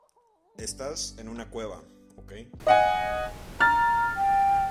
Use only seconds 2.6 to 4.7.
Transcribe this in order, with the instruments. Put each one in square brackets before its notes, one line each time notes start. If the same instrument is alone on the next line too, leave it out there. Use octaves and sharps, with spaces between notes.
[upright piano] D#5 F#5 G#5
[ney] A#5 [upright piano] F6 A6
[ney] G5